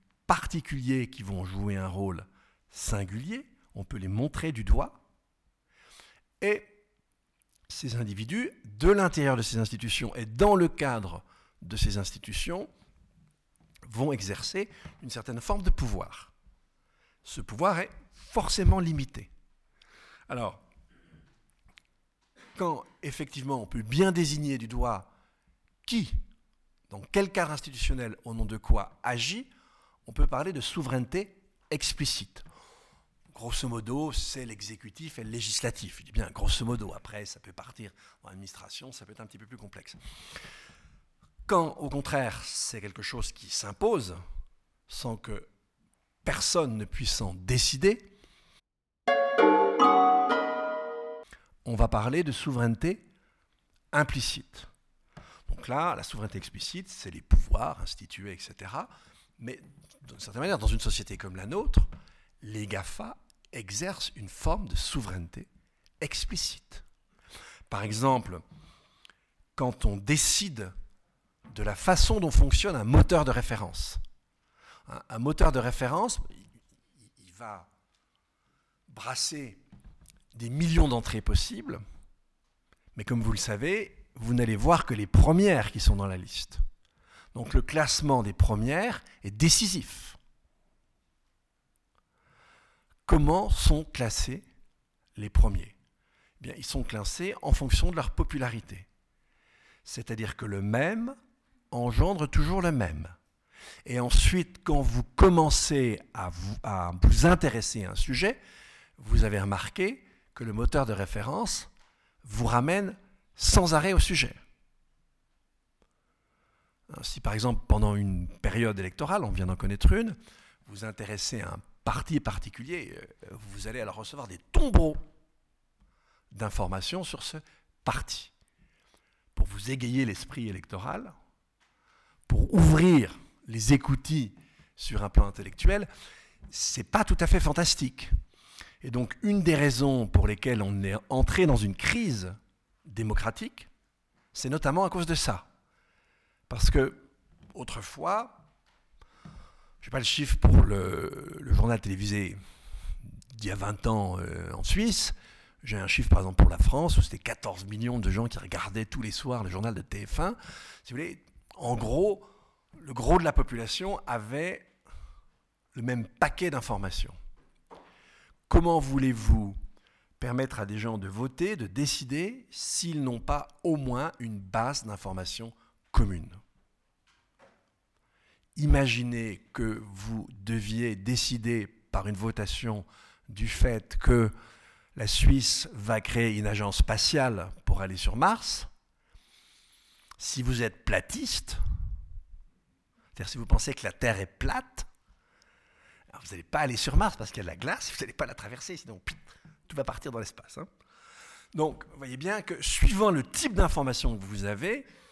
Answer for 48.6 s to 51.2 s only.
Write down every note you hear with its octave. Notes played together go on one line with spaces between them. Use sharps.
C#5 F5
D#4 G4 A#4 C5 F5
C#4 F#5 C6 D#6
A#4 D#5 B5